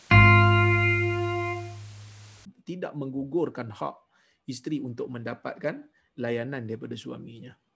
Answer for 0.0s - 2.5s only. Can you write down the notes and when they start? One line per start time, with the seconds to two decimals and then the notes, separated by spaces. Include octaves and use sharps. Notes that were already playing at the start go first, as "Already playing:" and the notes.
0.11 G#1 F4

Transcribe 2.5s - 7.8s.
tidak menggugurkan hak isteri untuk mendapatkan layanan daripada suaminya.